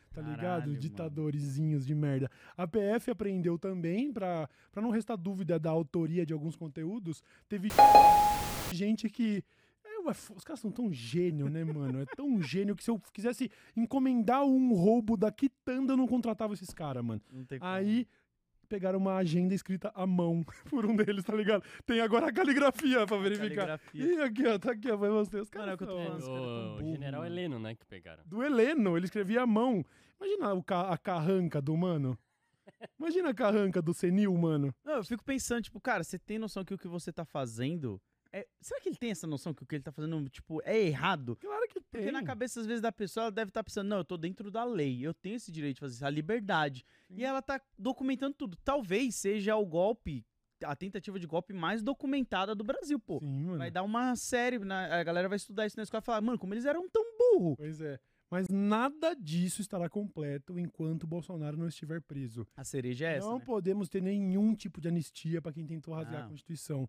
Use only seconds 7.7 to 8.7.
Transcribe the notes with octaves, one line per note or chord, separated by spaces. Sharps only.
G#5
G#5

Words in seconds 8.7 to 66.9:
gente que. é, os caras são tão gênio, né, mano? É tão gênio que se eu quisesse encomendar um roubo da quitanda, eu não contratava esses caras, mano. Não tem como. Pegaram uma agenda escrita à mão por um deles, tá ligado? Tem agora a caligrafia pra verificar. Caligrafia. E aqui, ó, tá aqui, ó, vai você. Os é caras eu tô são- falando, os caras tão O burro, general. Heleno, né, que pegaram. Do Heleno, ele escrevia à mão. Imagina o ca- a carranca do mano. Imagina a carranca do senil, mano. Não, eu fico pensando, tipo, cara, você tem noção que o que você tá fazendo. É... Será que ele tem essa noção que o que ele tá fazendo, tipo, é errado? Claro que tem. Porque na cabeça, às vezes, da pessoa, ela deve estar pensando, não, eu tô dentro da lei, eu tenho esse direito de fazer isso, a liberdade. E ela tá documentando tudo. Talvez seja o golpe, a tentativa de golpe mais documentada do Brasil, pô. Sim. Vai dar uma série, na- a galera vai estudar isso na escola e falar, mano, como eles eram tão burro. Pois é. Mas nada disso estará completo enquanto Bolsonaro não estiver preso. A cereja é essa, não né? podemos ter nenhum tipo de anistia pra quem tentou rasgar a Não. Constituição.